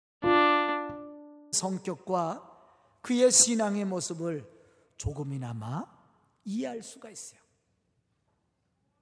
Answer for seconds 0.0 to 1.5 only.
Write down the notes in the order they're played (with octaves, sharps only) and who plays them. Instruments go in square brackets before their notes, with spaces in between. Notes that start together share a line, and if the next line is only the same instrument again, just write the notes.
[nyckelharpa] D4 [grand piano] F4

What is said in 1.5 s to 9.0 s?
성격과 그의 신앙의 모습을 조금이나마 이해할 수가 있어요.